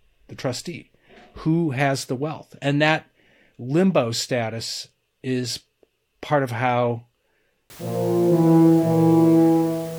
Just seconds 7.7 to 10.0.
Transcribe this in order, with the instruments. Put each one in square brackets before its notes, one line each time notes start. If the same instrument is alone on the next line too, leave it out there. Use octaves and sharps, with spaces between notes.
[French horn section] A#2 F3
E3
A#2 E3